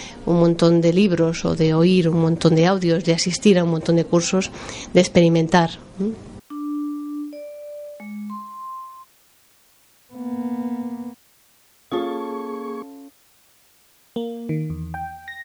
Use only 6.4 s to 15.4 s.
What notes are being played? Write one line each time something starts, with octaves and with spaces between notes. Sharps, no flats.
D4
D5
G#3
C6
A#3 B3
A#3 C#4 F4 G#4 A4 C#6
A#3
D#3
E2
G5
A#6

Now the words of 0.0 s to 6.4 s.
un montón de libros o de oír un montón de audios, de asistir a un montón de cursos, de experimentar.